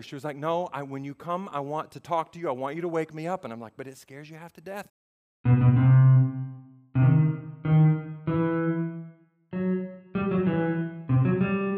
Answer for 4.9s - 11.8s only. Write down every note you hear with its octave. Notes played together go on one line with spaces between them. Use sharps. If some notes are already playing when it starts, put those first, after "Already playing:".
B2
B2
C3
C3
D#3
D#3
E3
F#3
G3
F#3
E3
C3
F#3
G3